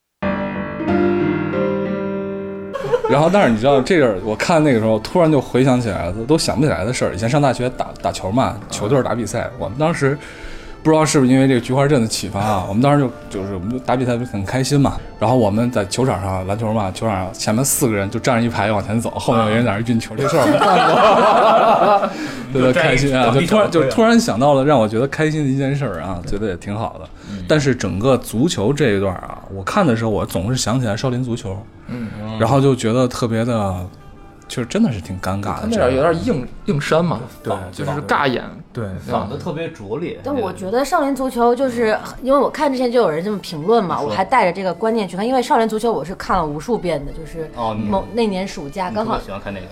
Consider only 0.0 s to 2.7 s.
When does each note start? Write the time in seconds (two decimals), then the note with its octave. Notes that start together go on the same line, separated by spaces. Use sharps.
0.22 G1 D5
0.55 G1
0.80 D#4
0.88 G2 F4
1.20 D#3
1.53 G3 C5
1.85 G3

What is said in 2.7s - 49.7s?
然后，但是你知道这个，我看那个时候突然就回想起来了，都想不起来的事儿。以前上大学打打球嘛，球队打比赛，我们当时不知道是不是因为这个菊花阵的启发啊， 我们当时就就是我们就打比赛就很开心嘛。然后我们在球场上篮球嘛，球场上前面四个人就站着一排往前走，后面有人在那运球，这事儿我们干过，对对，开心啊！就突然就突然想到了让我觉得开心的一件事儿啊，觉得也挺好的。但是整个足球这一段啊，我看的时候我总是想起来少林足球，嗯，然后就觉得特别的，就是真的是挺尴尬的。他那点有点硬硬山嘛，对就是尬演，对仿的特别拙劣。但我觉得少林足球就是因为我看之前就有人这么评论嘛，我还带着这个观念去看，因为少林足球我是看了无数遍的，就是哦某那年暑假刚好喜欢看那个。